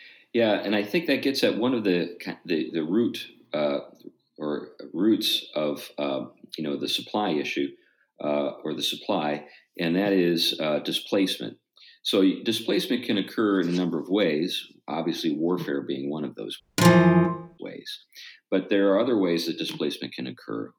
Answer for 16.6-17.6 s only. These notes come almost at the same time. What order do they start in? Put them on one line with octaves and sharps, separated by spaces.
F#2 F3 E3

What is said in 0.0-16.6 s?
Yeah, and I think that gets at one of the the, the root uh, or roots of uh, you know the supply issue uh, or the supply, and that is uh, displacement. So displacement can occur in a number of ways, obviously warfare being one of those